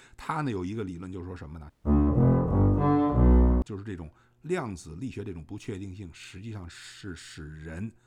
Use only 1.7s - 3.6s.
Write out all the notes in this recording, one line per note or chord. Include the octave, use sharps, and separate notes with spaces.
D2
F1
G1
D3
B1